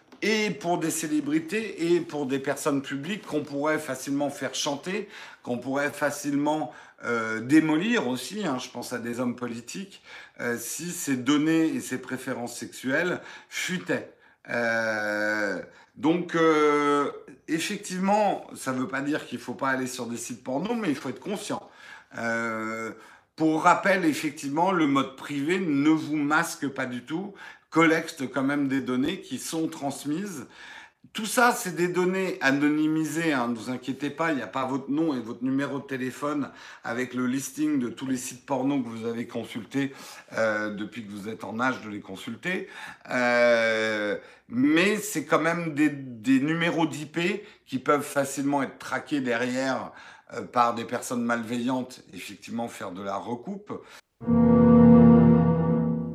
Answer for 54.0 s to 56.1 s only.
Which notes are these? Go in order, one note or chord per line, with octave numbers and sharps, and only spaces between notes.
F2 C3 E3 A#3